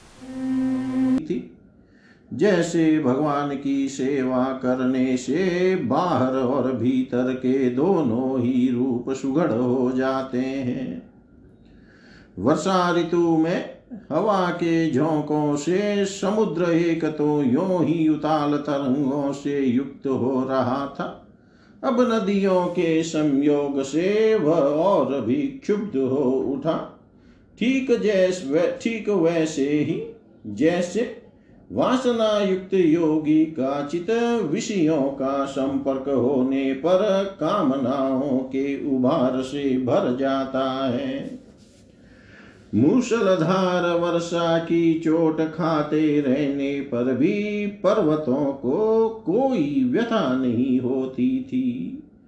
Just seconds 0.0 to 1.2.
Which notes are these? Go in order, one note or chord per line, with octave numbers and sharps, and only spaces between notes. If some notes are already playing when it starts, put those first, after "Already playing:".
B2 B3 C4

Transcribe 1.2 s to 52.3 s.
थी। जैसे भगवान की सेवा करने से बाहर और भीतर के दोनों ही रूप सुगढ़ हो जाते हैं। वर्षा ऋतु में हवा के झोंकों से समुद्र एक तो यो ही उताल तरंगों से युक्त हो रहा था। अब नदियों के संयोग से वह और भी क्षुब्ध हो उठा। ठीक जैस जैसे ठीक वैसे ही, जैसे वासना युक्त योगी का चित विषयों का संपर्क होने पर कामनाओं के उभार से भर जाता है। मूसलधार वर्षा की चोट खाते रहने पर भी पर्वतों को कोई व्यथा नहीं होती थी।